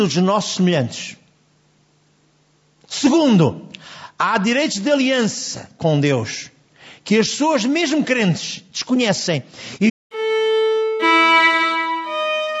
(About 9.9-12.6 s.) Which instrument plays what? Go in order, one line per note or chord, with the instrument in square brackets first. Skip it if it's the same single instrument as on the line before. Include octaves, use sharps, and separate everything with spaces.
[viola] A4
E4
D#5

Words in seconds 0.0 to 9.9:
dos nossos semelhantes. Segundo, há direitos de aliança com Deus que as pessoas, mesmo crentes, desconhecem e